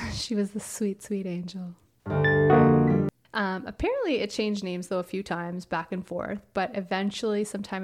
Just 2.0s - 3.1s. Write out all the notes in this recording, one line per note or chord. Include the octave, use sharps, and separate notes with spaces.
D2 G2
A6
F2 A#3 F#4 D#6
G3 B6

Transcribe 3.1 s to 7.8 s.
Um, apparently, it changed names though a few times back and forth, but eventually, sometime